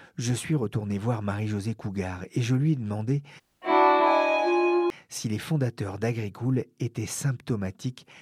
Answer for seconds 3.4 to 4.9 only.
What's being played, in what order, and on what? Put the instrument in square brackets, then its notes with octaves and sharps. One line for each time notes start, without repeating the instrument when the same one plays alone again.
[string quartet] D4 E4 F#4
[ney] D#5 [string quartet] G#5
[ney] F4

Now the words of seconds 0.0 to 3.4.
je suis retourné voir Marie-Josée Cougar et je lui ai demandé